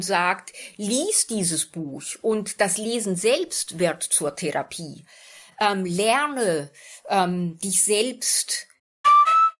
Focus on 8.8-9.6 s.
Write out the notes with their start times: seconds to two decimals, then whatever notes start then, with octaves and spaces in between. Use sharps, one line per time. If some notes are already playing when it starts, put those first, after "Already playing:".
9.05 D6
9.26 E6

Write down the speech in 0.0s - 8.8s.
sagt, lies dieses Buch und das Lesen selbst wird zur Therapie. Ähm, lerne ähm, dich selbst